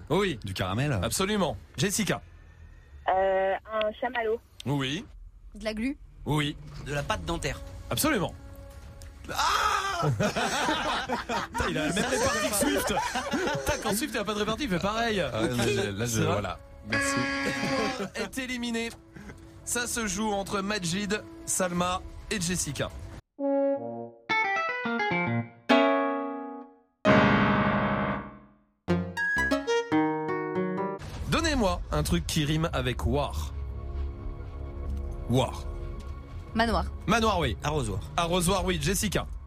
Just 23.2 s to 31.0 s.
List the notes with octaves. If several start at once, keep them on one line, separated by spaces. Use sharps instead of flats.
C#4
A#2
A4
G4
E5
B4
A#3
G#4
F3
A#2
B3 C#4 A#4 C#5 E5
G1 C2 A#2 G#3 C#4 D#5
F#2 F3
A#5 G#6
C2 B5 B6
C#4 D#5 E6
A#4
D#3
F#4
F#3
G3